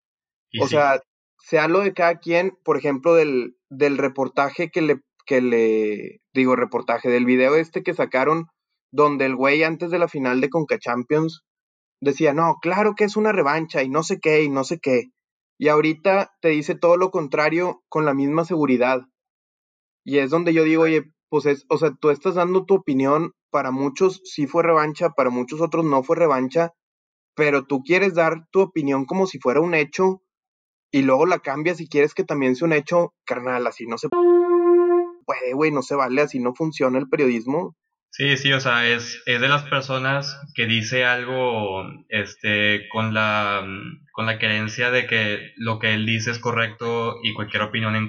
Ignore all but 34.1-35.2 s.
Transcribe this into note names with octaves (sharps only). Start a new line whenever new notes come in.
F4